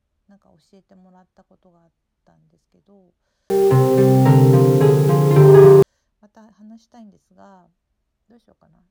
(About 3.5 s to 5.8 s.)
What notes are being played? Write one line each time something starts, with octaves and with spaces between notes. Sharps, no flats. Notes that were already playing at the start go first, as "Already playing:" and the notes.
Already playing: G3 A#4
C3
G3
D3 A#4
F3
D3 G#4
F3
F4
D3 G4
G#4
F3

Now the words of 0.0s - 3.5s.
なんか教えてもらったことがあったんですけど